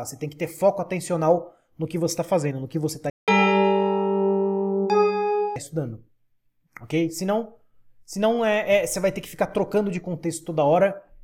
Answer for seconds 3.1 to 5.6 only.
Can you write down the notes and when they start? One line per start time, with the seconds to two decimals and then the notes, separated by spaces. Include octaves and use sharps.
3.28 G3 A4 G#5 A#5
4.90 G#4 G#5